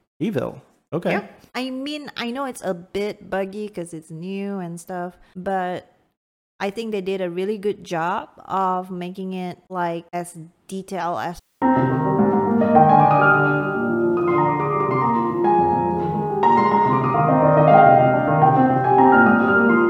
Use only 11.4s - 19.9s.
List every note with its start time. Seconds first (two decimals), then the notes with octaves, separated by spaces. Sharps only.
11.62 C4 A#5
11.76 C3
11.90 D#3
12.05 G3
12.19 G#2
12.33 G#2
12.47 A#3
12.61 A#3 D#5
12.75 D#3 G5
12.89 D3 G#5
13.00 D4 D6
13.11 D#6
13.18 G3 F6
13.32 D3
13.46 D4
13.59 G3
13.75 A#2
13.89 F3
14.03 F3
14.17 F3 D#6
14.28 D3 C6
14.38 A#5
14.45 D3 D6
14.59 G#4 D6
14.74 G3
14.80 D6
14.88 C3 C6
15.01 A#3 A#5
15.15 F3
15.30 F3
15.44 G#3 G#5
15.58 F2
15.73 F2
15.87 G#3
16.01 D#3
16.15 G#3
16.30 G4
16.43 A#2 A#5
16.57 G#3 C6
16.71 G#3 A#5
16.83 C3 C6
16.93 D6
17.00 C3 D#6
17.14 D#3 F5
17.28 C4 D#5
17.42 D#3 D5
17.56 D#3 D#5
17.67 F5
17.70 G#3 G5
17.78 F5
17.85 C3 D#5
17.99 C3
18.14 D4
18.27 D#3
18.42 C3 G5
18.56 C4
18.70 C3
18.84 G4 G#5
18.98 C4 A#5
19.12 A#2 F6
19.26 G#2 D#6
19.41 G3
19.48 F6
19.55 A#3
19.69 F3 C6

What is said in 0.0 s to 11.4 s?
Eville. Okay. Yep. I mean, I know it's a bit buggy because it's new and stuff, but I think they did a really good job of making it like as detailed as